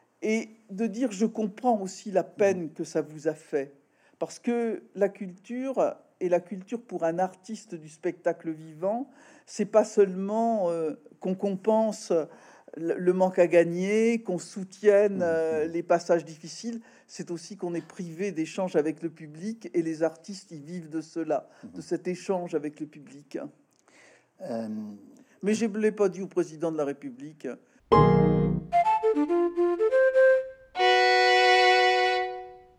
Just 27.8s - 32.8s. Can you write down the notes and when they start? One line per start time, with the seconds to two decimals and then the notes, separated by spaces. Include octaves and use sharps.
27.92 B1 D#3 A#3 G#4 C6
28.73 F5
28.85 A5
29.03 A4
29.15 D4
29.29 F4
29.56 F4
29.79 A4
29.91 C5
30.14 C5
30.77 F#4 B4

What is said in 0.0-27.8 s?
et de dire je comprends aussi la peine que ça vous a fait. Parce que la culture, et la culture pour un artiste du spectacle vivant, c'est pas seulement euh, qu'on compense le manque à gagner, qu'on soutienne euh, les passages difficiles, c'est aussi qu'on est privé d'échanges avec le public et les artistes y vivent de cela, de cet échange avec le public. Mais je ne l'ai pas dit au président de la République.